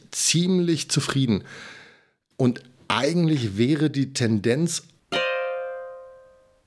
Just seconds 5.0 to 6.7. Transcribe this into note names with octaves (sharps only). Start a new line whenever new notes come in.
C5 D5 D#5 F5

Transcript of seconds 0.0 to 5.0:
ziemlich zufrieden. Und eigentlich wäre die Tendenz